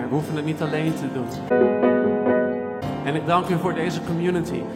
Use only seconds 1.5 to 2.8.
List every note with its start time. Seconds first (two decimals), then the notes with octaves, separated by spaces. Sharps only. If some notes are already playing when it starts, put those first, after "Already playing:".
Already playing: G#3 B3 F#4 B4 D#5
1.61 G#3
1.83 B3 F#4 B4 D#5
2.04 G#3
2.26 B3 F#4 B4 D#5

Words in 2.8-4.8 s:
En ik dank u voor deze community.